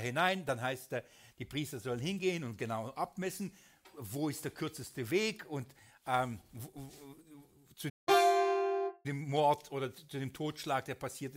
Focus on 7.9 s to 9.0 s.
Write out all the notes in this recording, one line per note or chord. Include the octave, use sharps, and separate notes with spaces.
F4 G4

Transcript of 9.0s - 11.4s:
dem Mord oder zu dem Totschlag, der passiert